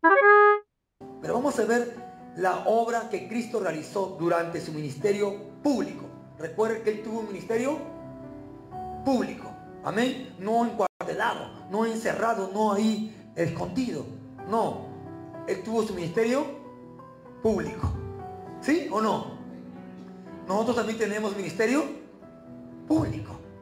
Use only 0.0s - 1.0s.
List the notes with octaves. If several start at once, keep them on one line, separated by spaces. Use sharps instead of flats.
E4
G4
C#5
G#4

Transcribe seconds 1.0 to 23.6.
Pero vamos a ver la obra que Cristo realizó durante su ministerio público. Recuerden que Él tuvo un ministerio público. Amén. No encuartelado, no encerrado, no ahí escondido. No. Él tuvo su ministerio público. ¿Sí o no? Nosotros también tenemos ministerio público.